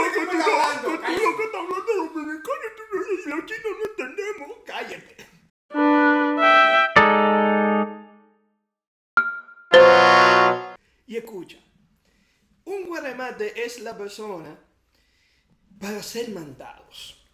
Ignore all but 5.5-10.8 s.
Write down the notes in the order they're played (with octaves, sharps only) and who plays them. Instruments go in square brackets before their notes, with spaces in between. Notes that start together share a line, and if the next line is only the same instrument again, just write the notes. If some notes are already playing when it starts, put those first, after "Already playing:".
[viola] D4 B4
E5 G5
[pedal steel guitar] G#3 D#4 A4 D5
[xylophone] F6
[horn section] B2 F#3 F4 [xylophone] C5 A6 G7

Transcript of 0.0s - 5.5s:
que tú que tú que no entendemos. Cállate.